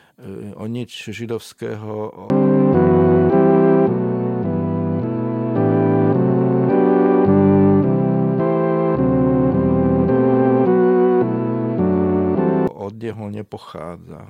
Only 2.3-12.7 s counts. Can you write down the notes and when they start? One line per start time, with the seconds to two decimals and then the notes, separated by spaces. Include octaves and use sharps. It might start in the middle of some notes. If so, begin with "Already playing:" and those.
Already playing: D3 G3 C4
2.73 F#2 E3 B3 F#4
3.30 E3 G3 C4 E4 G4
3.86 B2 F#3 A3
4.43 G2 E3 B3
4.99 B2 A3 E4
5.55 A2 E3 B3 D4 G4
6.13 C3 F#3 A3
6.69 F#3 B3 D4 G4
7.25 G2 D3 G3 D4
7.83 C3 E3 G3
8.38 E3 A3 E4 G4 C5
8.95 D2 C3 F#3 C4
9.52 E2 B2 G3 C4
10.08 B2 A3 C4 G4
10.66 F#3 B3 F#4
11.21 B2 A3 E4
11.78 F#2 F#3 A3 D4
12.34 E3 G3 C4 F#4 A4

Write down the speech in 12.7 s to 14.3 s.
od neho nepochádza.